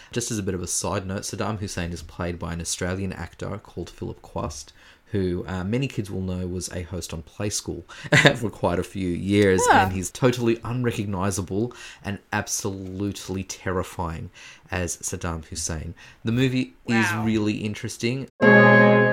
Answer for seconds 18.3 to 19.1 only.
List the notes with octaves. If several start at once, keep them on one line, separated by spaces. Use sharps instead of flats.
B2 F3 G#3 C4 C#5